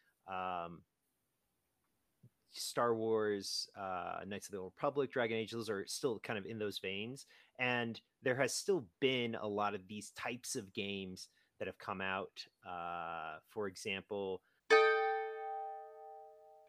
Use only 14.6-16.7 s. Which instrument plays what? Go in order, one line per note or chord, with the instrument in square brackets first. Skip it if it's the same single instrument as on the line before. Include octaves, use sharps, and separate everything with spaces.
[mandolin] A4 D#5 G5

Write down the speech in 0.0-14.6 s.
um, Star Wars, uh, Knights of the Old Republic, Dragon Age. Those are still kind of in those veins, and there has still been a lot of these types of games that have come out. Uh, for example,